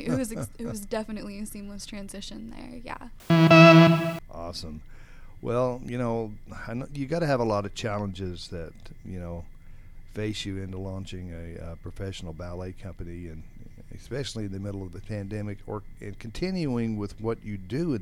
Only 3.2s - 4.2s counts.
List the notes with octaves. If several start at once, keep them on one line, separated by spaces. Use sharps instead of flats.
E3
E3 E5